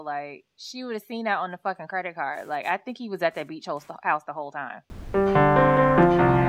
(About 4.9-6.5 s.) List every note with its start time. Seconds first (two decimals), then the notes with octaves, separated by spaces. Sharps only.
5.14 G3
5.35 D3
5.56 C4
5.77 C4
5.98 F3
6.19 C2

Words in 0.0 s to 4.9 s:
Like she would have seen that on the fucking credit card. Like I think he was at that beach house house the whole time.